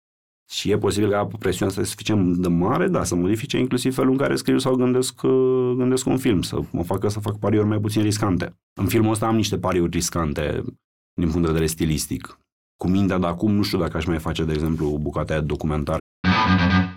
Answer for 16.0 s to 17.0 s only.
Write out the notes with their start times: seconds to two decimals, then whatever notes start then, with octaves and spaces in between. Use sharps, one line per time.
16.25 F#2
16.31 A#2
16.36 A2
16.47 F#2
16.59 F2
16.70 F#2